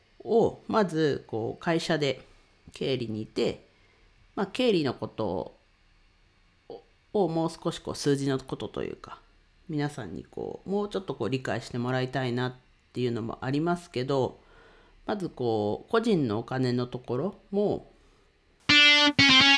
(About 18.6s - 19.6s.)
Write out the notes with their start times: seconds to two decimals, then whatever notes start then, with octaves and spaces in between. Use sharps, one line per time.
18.70 D4
19.19 C#4
19.30 C4
19.41 C#4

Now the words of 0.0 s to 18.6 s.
を、まず、こう、会社で経理にいて、まあ、経理のことをもう少しこう数字のことというか皆さんにこうもうちょっとこう理解してもらいたいなっていうのもありますけどまずこう個人のお金のところも